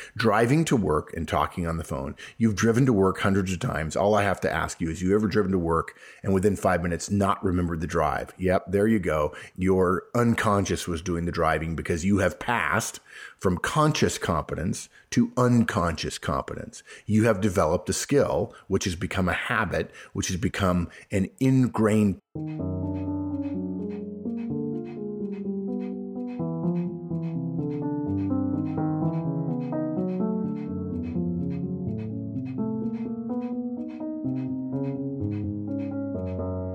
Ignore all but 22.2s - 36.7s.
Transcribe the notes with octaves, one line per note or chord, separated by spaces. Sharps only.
D#3
F#2
D4
D4
C#4
F#3
G#3
G#3
A#3
D3
F4
G#3
G3
G3
B3
B3
B3
E3
F3
F3
E3
C3
D3
D4
G2
C4
D#3
D#3
E3
C#3
B3
D#4
F#3
A3
D3
F#2
E2
F3
C#3
F#3
A2
C#4
C3
A3
A#3
A#3
B3
B3
D#4
D#4
C3
C3
C#3
C#3
G#2
G#2
C#4
C#4
F#2
F#2